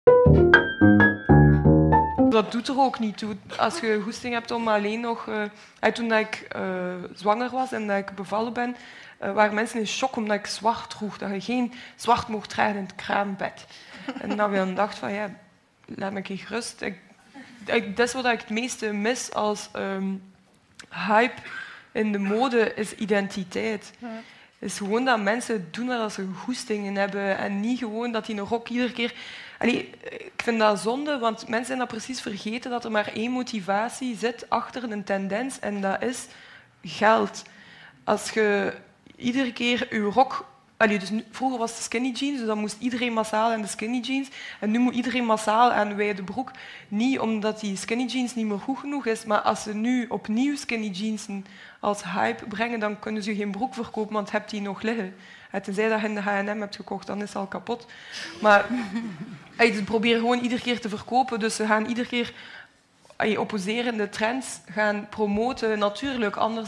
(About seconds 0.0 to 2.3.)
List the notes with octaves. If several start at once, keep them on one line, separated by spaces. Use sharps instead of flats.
B4
D#1
F4
G6
G#2
G#6
D2
D#2
A5
C4